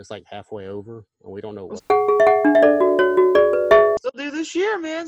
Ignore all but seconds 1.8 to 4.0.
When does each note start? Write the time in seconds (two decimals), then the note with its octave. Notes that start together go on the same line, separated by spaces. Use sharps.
1.90 G#4 F#5
2.09 G#4
2.20 E5
2.26 G#4 F#5
2.45 D4
2.55 E5
2.63 A4 D5
2.81 F#4
2.99 F#4 C#5
3.17 F#4
3.35 G#4 D5
3.53 B4
3.71 G#4 E5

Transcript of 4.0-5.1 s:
still do this year, man.